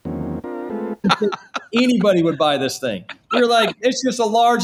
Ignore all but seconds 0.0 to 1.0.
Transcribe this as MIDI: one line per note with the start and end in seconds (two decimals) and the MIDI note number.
0.05 0.39 40
0.05 0.39 51
0.05 0.39 54
0.05 0.39 58
0.05 0.39 60
0.05 0.39 61
0.44 0.69 60
0.44 0.69 62
0.44 0.69 65
0.44 0.69 70
0.70 0.93 56
0.70 0.93 57
0.70 0.93 60
0.70 0.93 65
0.70 0.93 69
0.70 0.93 71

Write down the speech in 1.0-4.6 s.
Anybody would buy this thing. We are like, it's just a large.